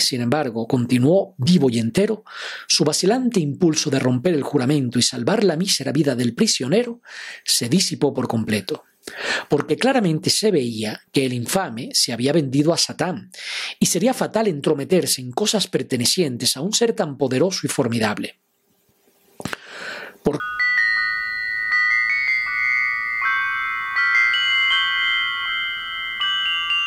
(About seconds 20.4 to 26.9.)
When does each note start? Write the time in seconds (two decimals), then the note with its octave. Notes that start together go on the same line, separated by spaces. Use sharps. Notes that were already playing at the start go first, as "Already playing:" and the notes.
Already playing: D#6 F#6
20.60 B6
20.78 A#6
20.97 D#6 F#6
21.71 D#6 F#6 B6
21.90 C7
22.10 C#7
22.28 C7
22.46 D6 F#6
23.22 C#6 E6 G6
23.96 C#6 F6 B6
24.15 C7
24.34 F#7
24.52 F#7
24.70 C#6 E6 G6 G7
25.46 C#6 E6 G6
26.20 D6 G6 F#7
26.46 F7
26.70 F7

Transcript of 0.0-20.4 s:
sin embargo, continuó vivo y entero, su vacilante impulso de romper el juramento y salvar la mísera vida del prisionero se disipó por completo porque claramente se veía que el infame se había vendido a Satán, y sería fatal entrometerse en cosas pertenecientes a un ser tan poderoso y formidable. ¿Por